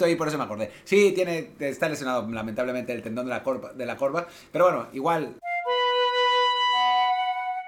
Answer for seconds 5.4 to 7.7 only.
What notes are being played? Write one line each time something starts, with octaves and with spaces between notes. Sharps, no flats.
F5
B4 B5
F#5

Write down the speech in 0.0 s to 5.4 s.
ahí, por eso me acordé. Sí, tiene, está lesionado lamentablemente el tendón de la, corva, de la corva. Pero bueno, igual